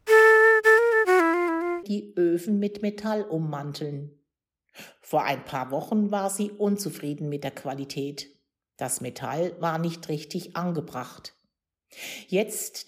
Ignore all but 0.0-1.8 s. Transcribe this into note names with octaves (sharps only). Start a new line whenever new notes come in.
A4
A4
A#4
A4
F#4
E4
F4
E4
F4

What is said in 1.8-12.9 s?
die Öfen mit Metall ummanteln. Vor ein paar Wochen war sie unzufrieden mit der Qualität. Das Metall war nicht richtig angebracht. Jetzt